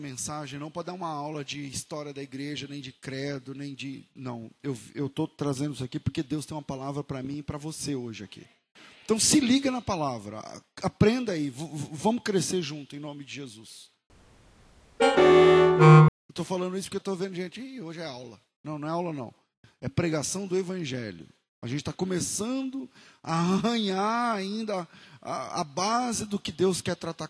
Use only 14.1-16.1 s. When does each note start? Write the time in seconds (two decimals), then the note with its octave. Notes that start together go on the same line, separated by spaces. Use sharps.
15.00 C4 C#4 A#4
15.16 E2 D4 F#4
15.79 D#3 B3 F4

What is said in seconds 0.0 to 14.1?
mensagem não para dar uma aula de história da igreja, nem de credo, nem de. Não, eu estou trazendo isso aqui porque Deus tem uma palavra para mim e para você hoje aqui. Então se liga na palavra, aprenda aí, vamos crescer junto em nome de Jesus.